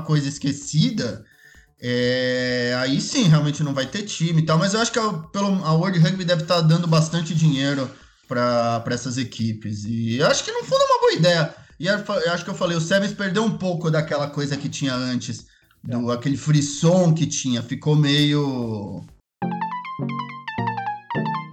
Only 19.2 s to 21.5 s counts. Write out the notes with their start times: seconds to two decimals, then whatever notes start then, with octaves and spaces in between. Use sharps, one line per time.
19.42 C3 F3 A3 G5
19.51 G#5
19.61 A5
19.71 B5
19.85 C6
19.99 C#3 F#3 A#3
20.09 C6
20.19 B5
20.29 C6
20.48 A5
20.58 A#2 F#3 A#3 A#5
20.67 A5
20.77 G5
20.86 G#5
21.10 A#5
21.15 C3 D#3 F#3 A3 A5
21.25 A5
21.34 C6